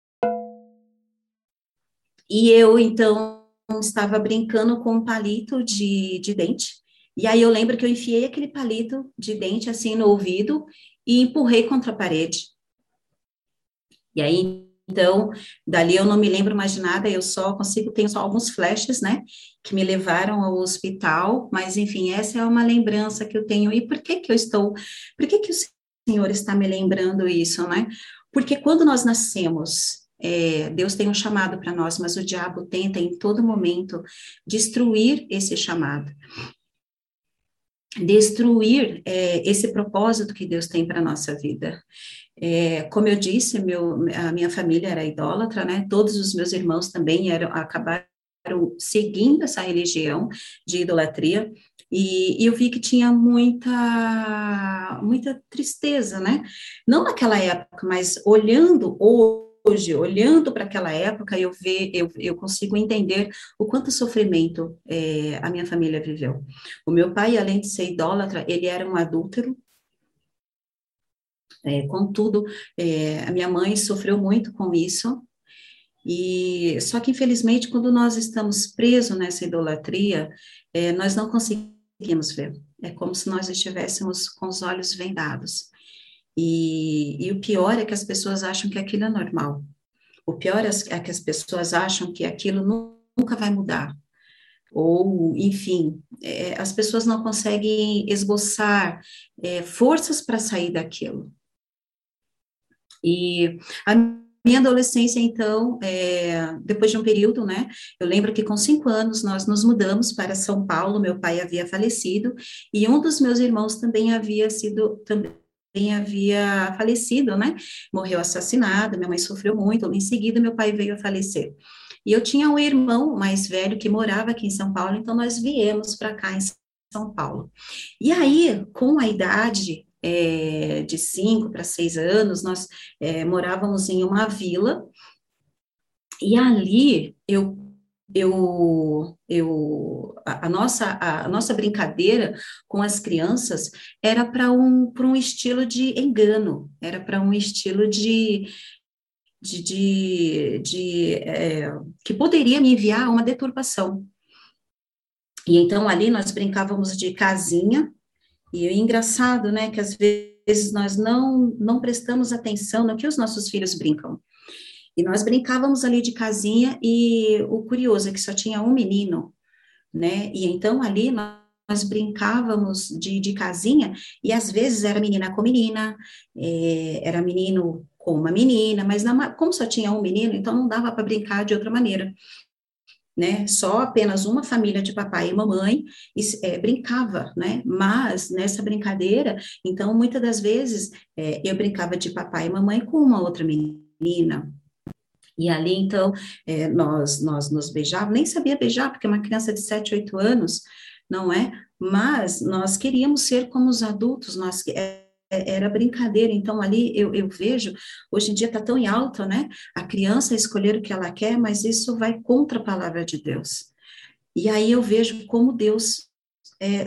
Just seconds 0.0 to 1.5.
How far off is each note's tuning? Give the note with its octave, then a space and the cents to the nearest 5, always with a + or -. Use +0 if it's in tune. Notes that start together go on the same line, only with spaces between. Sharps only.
A3 +0 B4 -10 F5 -15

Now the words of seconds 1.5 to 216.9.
e eu, então, estava brincando com um palito de, de dente, e aí eu lembro que eu enfiei aquele palito de dente, assim, no ouvido, e empurrei contra a parede. E aí, então, dali eu não me lembro mais de nada, eu só consigo, tenho só alguns flashes, né, que me levaram ao hospital, mas enfim, essa é uma lembrança que eu tenho. E por que que eu estou, por que que o Senhor está me lembrando isso, né? Porque quando nós nascemos, é, Deus tem um chamado para nós, mas o diabo tenta em todo momento destruir esse chamado destruir é, esse propósito que Deus tem para a nossa vida. É, como eu disse, meu, a minha família era idólatra, né? Todos os meus irmãos também eram, acabaram seguindo essa religião de idolatria, e, e, eu vi que tinha muita, muita tristeza, né? Não naquela época, mas olhando hoje, hoje, olhando para aquela época, eu, ve, eu, eu consigo entender o quanto sofrimento é, a minha família viveu. O meu pai, além de ser idólatra, ele era um adúltero, é, contudo, é, a minha mãe sofreu muito com isso, e só que infelizmente quando nós estamos presos nessa idolatria, é, nós não conseguimos ver. É como se nós estivéssemos com os olhos vendados. E, e o pior é que as pessoas acham que aquilo é normal. O pior é, é que as pessoas acham que aquilo nunca vai mudar. Ou, enfim, é, as pessoas não conseguem esboçar é, forças para sair daquilo. E a minha adolescência, então, é, depois de um período, né, eu lembro que com cinco anos nós nos mudamos para São Paulo, meu pai havia falecido, e um dos meus irmãos também havia sido, também havia falecido, né? Morreu assassinado, minha mãe sofreu muito. Em seguida, meu pai veio a falecer. E eu tinha um irmão mais velho que morava aqui em São Paulo, então nós viemos para cá em São Paulo. E aí, com a idade é, de cinco para seis anos, nós é, morávamos em uma vila, e ali eu eu, eu a, a, nossa, a, a, nossa brincadeira com as crianças era para um, um estilo de engano, era para um estilo de, de, de, de é, que poderia me enviar uma deturpação. E então ali nós brincávamos de casinha, e é engraçado, né, que às vezes nós não, não prestamos atenção no que os nossos filhos brincam. E nós brincávamos ali de casinha e o curioso é que só tinha um menino, né? E então ali nós brincávamos de, de casinha e às vezes era menina com menina, é, era menino com uma menina, mas na, como só tinha um menino, então não dava para brincar de outra maneira. Né, só apenas uma família de papai e mamãe é, brincava, né, mas nessa brincadeira, então, muitas das vezes, é, eu brincava de papai e mamãe com uma outra menina, e ali, então, é, nós, nós nos beijávamos, nem sabia beijar, porque uma criança de 7, 8 anos, não é? Mas nós queríamos ser como os adultos, nós é, era brincadeira, então ali eu, eu vejo, hoje em dia está tão em alta, né? A criança escolher o que ela quer, mas isso vai contra a palavra de Deus. E aí eu vejo como Deus é,